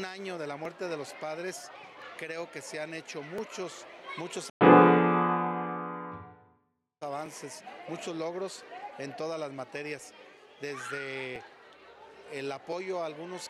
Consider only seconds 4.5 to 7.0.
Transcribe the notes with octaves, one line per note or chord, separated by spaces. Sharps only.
D3 F3 B3 G#4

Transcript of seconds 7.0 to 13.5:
avances, muchos logros en todas las materias desde el apoyo a algunos